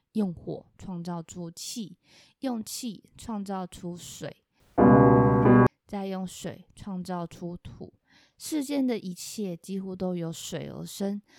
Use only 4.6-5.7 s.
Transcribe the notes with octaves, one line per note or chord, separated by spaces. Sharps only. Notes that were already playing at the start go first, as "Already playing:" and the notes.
C#2 B2 G3
B2 G3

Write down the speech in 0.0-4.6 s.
用火创造出气，用气创造出水，